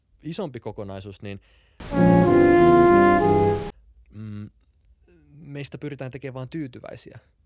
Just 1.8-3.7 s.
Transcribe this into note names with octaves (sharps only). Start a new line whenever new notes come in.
A#1 G#2 F3 C#4
G1 G2 E3 G3 C4 F4
E2 C#3 E3
G2 G3 C4
G2 E3 G3 G#4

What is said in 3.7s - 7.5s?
mm, meistä pyritään tekemään vain tyytyväisiä.